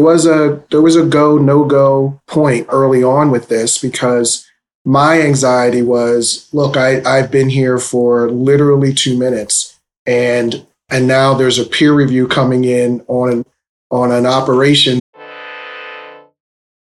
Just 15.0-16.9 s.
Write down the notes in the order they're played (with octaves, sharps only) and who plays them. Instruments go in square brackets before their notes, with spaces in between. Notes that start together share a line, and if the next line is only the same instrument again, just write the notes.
[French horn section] F2 D3 A4 B4 C5 D#5